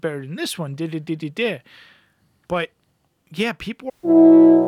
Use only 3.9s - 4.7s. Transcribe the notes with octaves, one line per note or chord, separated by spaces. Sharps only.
B2 F#3 E4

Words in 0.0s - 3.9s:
better than this one," did it, did it, did. But yeah, people